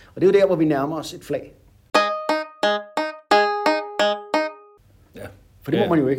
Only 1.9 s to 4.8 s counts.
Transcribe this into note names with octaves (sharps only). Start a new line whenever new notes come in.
G#3 D#5
D#4
G#3
D#4
G#3 G#4
D#4
G#3
D#4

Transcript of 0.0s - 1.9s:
Og det er jo der, hvor vi nærmer os et flag.